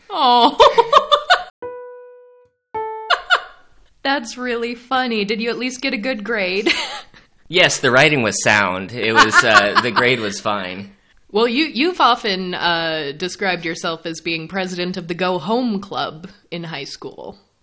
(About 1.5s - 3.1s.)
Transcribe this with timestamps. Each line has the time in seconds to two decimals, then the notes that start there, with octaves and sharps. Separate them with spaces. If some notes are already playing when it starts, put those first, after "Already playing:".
1.62 B4
2.74 A4